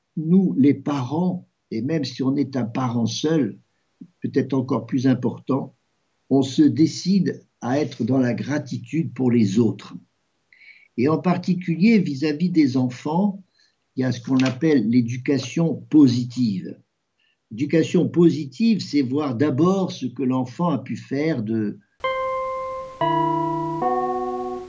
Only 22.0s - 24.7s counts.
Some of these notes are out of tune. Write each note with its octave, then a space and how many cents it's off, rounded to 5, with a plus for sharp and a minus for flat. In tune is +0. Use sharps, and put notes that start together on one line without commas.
C5 +0 C6 +0
D#3 -30 E4 +30 B5 -20
B3 +25 F#4 -15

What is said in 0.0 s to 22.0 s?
nous, les parents, et même si on est un parent seul, peut-être encore plus important, on se décide à être dans la gratitude pour les autres. Et en particulier vis-à-vis des enfants, il y a ce qu'on appelle l'éducation positive. L'éducation positive, c'est voir d'abord ce que l'enfant a pu faire de,